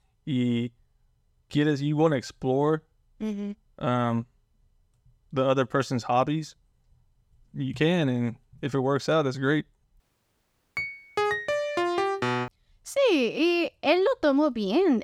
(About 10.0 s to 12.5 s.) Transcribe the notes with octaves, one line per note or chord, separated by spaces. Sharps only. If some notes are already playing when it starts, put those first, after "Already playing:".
C#7
G#4
A#6
D5
F4
G4
B2